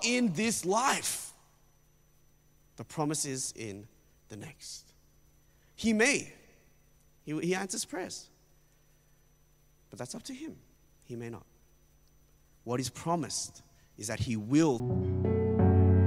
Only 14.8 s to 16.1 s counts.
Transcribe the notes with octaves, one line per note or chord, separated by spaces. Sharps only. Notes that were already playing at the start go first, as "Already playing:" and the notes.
Already playing: B2
F#2
A3
F#2